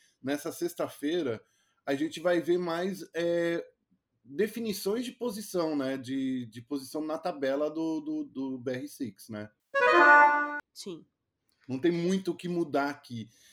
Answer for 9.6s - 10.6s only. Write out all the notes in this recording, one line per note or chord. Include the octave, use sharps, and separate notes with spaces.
C#5
B4
D#5
F4
D4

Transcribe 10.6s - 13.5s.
Sim. Não tem muito o que mudar aqui.